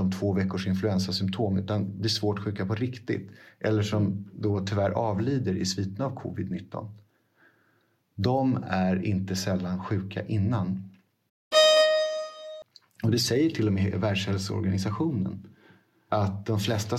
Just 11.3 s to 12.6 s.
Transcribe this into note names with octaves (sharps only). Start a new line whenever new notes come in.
D#5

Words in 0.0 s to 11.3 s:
om två veckors influensasymptom utan blir svårt sjuka på riktigt. Eller som då tyvärr avlider i sviten av covid-19. De är inte sällan sjuka innan.